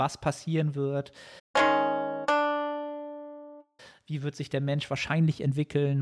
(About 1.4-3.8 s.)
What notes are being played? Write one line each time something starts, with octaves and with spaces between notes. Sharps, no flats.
D#3 G#3 C#4
D4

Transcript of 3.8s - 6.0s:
wie wird sich der Mensch wahrscheinlich entwickeln.